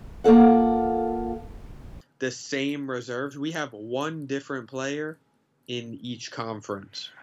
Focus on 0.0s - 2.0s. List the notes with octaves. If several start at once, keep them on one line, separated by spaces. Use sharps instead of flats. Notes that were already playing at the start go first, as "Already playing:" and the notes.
A#3 F4 A4 F#5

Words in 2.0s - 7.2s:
the same reserves. We have one different player in each conference.